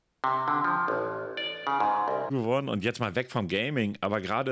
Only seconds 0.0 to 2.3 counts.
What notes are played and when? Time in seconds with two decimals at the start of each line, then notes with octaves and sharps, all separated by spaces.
0.24 C3
0.48 D3
0.65 F3
0.88 A1
1.37 D5
1.67 C#3
1.80 G#2
2.08 C2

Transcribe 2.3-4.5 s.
geworden und jetzt mal weg vom Gaming, aber gerade